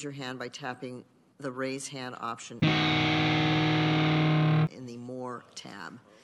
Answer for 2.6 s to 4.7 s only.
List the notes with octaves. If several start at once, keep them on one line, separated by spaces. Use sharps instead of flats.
D#3 F#4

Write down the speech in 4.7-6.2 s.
in the More tab.